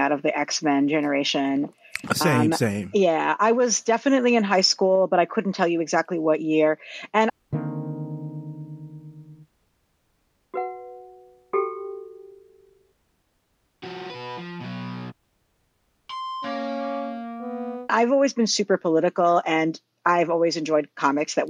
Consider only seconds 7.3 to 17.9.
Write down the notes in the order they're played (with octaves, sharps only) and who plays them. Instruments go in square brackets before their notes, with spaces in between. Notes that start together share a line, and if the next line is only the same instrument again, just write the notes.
[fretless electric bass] D3 D#3 A#3 C4
[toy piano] F#4 B4 F#5
F#4 G4 A4 G5
[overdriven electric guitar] F3 F#4
F#4 B4
F3
B2 F#3
C6
[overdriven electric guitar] A#3 [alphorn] C#4
[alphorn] B3